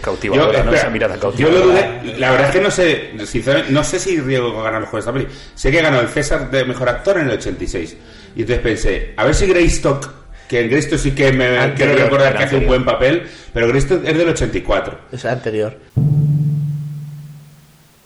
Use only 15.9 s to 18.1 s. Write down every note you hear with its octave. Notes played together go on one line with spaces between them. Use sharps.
B2 D3 E3 A3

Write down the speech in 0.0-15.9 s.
Cautivadora, espera, Esa mirada Yo lo dudé, la verdad es que no sé, sinceramente, no sé si Riego ganó mejor esta peli. Sé que ganó el César de mejor actor en el 86. Y entonces pensé, a ver si Greystock, que en Greystock sí que me quiero recordar que hace un buen papel, pero Greystock es del 84. Esa anterior.